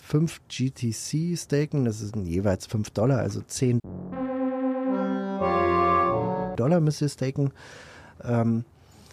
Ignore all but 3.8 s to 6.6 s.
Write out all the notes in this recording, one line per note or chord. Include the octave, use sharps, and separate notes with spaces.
F#1
C4
G3
F2 F4 G4 C#5
A#1 D3 F#3